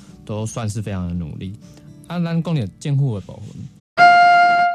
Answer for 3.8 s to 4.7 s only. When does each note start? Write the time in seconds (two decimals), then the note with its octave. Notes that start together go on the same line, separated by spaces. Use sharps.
3.98 F5